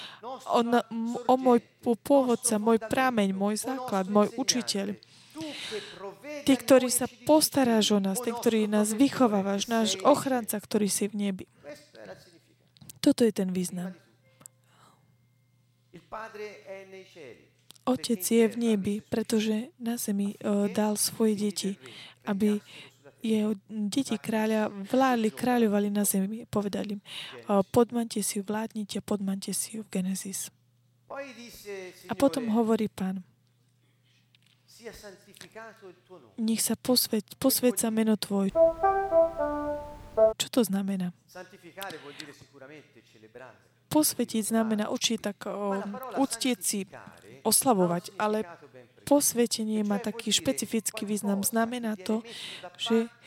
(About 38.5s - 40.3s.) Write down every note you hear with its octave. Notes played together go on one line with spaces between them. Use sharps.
E4
G4
E4
D4
A3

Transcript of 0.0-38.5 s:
On, o môj pôvodca, môj prámeň, môj základ, môj učiteľ. Ty, ktorý sa postaráš o nás, ty, ktorý nás vychovávaš, náš ochranca, ktorý si v nebi. Toto je ten význam. Otec je v nebi, pretože na zemi uh, dal svoje deti, aby jeho deti kráľa vládli, kráľovali na zemi. Povedali im, uh, podmante si ju, vládnite, podmante si ju v Genesis. A potom hovorí pán, nech sa posveť, posveť sa meno Tvoj.